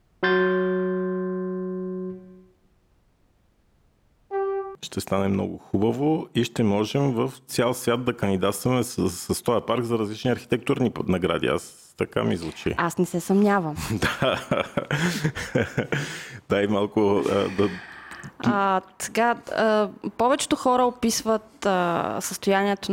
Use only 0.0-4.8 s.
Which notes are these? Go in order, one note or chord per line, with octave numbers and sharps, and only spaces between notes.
F#3 F#4 C6 G6 A6
G4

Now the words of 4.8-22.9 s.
ще стане много хубаво и ще можем в цял свят да кандидатстваме с, с този парк за различни архитектурни награди. Аз така ми звучи. Аз не се съмнявам. да. Дай малко да а, сега, а, повечето хора описват а, състоянието